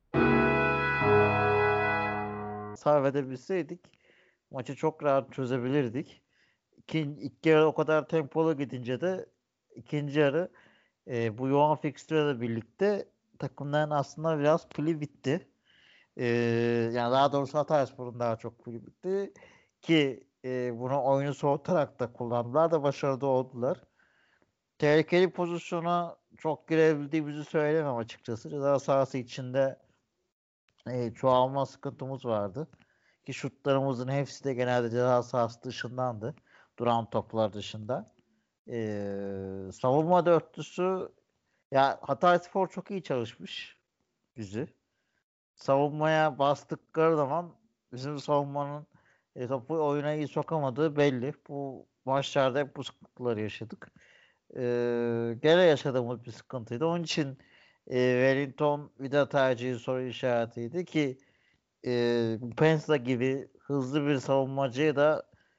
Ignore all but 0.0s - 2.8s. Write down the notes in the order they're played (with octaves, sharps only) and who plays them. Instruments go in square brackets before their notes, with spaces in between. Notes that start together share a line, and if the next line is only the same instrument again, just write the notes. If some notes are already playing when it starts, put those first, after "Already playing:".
[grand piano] C#2 [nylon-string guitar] A#3 D4 F#4 [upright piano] E4 [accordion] B4 E5 G#5
[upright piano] G#2